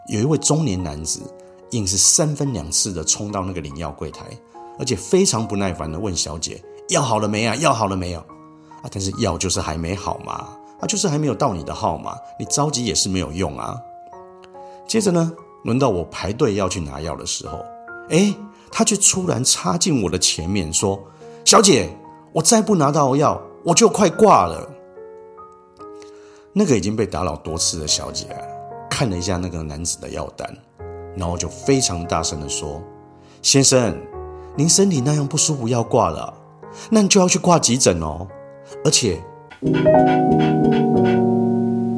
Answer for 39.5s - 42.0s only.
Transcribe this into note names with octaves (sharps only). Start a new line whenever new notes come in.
C3 D#3 F#3
D#5
D#3 F#3 C4 F#5
D#3 G3 A#3
D3 G3 A#3
A#2 F#3 A#3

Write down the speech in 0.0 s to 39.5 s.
有一位中年男子，硬是三分两次的冲到那个领药柜台，而且非常不耐烦的问小姐：“药好了没啊？药好了没有？”啊，但是药就是还没好嘛，啊，就是还没有到你的号码，你着急也是没有用啊。接着呢，轮到我排队要去拿药的时候，哎，他却突然插进我的前面说：“小姐，我再不拿到药，我就快挂了。”那个已经被打扰多次的小姐。看了一下那个男子的药单，然后就非常大声地说：“先生，您身体那样不舒服要挂了，那你就要去挂急诊哦。而且，